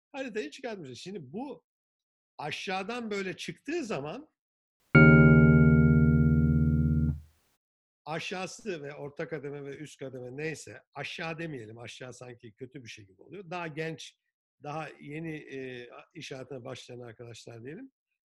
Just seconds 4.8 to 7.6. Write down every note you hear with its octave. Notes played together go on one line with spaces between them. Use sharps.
D#2 C#3 F6 C#7